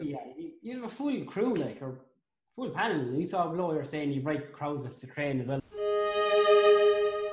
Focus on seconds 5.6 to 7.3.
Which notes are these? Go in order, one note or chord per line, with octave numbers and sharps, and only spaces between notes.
G#4 D#5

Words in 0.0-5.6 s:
in? yeah, you, you have a full crew like or full panel. You saw below you're saying you've right crowds to train as well.